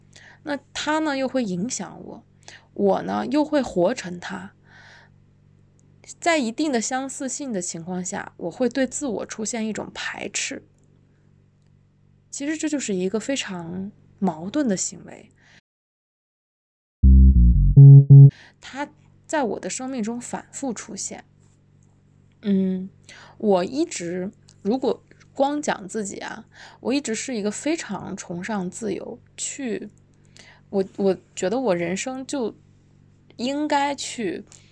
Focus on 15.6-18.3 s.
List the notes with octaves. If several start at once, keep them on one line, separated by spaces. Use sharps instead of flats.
C2
A#1
F#1
C#3
C#3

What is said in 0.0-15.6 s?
那他呢又会影响我，我呢又会活成他。在一定的相似性的情况下，我会对自我出现一种排斥。其实这就是一个非常矛盾的行为，